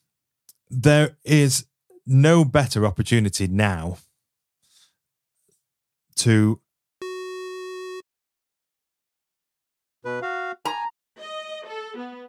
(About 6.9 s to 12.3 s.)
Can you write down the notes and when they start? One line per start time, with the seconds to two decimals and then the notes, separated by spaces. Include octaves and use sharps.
7.02 F#4
10.05 B2 B4
10.22 F#4 F5
10.65 G#5 A#5
11.21 D#5
11.67 A4
11.97 B3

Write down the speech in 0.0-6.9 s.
there is no better opportunity now to